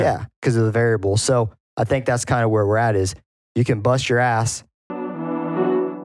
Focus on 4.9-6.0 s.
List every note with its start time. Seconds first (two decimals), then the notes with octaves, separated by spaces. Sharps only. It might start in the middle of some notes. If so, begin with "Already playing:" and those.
Already playing: F#3 B3 D4
5.19 E3 B3 D4
5.55 F#3 F#4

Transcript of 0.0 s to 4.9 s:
Yeah, because of the variables. So I think that's kind of where we're at. Is you can bust your ass,